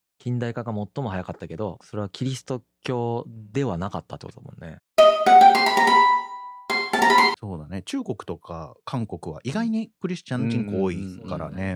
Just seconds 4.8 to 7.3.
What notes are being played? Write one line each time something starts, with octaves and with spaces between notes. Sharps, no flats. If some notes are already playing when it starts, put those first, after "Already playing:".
D#5
F#5
G5
C6
B5
A#5
B5
C6
A5
A#5
B5
C6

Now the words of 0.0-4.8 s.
うん近代化が最も早かったけど、それはキリスト教ではなかったってことだもんね。